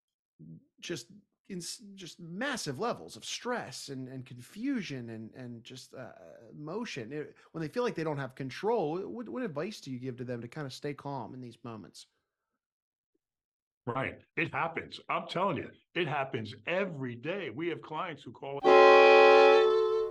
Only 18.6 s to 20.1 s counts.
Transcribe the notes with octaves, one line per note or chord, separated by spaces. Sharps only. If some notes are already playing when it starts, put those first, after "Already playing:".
C#4 F#4 A4 D#5 G5 C6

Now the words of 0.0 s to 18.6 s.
just in just massive levels of stress and, and confusion and and just uh, emotion it, when they feel like they don't have control what, what advice do you give to them to kind of stay calm in these moments right it happens i'm telling you it happens every day we have clients who call